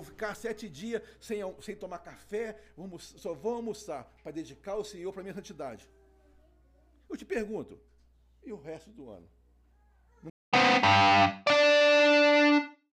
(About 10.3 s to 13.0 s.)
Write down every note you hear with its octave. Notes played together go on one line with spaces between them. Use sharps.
B3 C4
G2
D4 D5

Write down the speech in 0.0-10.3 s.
ficar sete dias sem, sem tomar café, vamos, só vou almoçar para dedicar o Senhor para minha santidade. Eu te pergunto, e o resto do ano? Não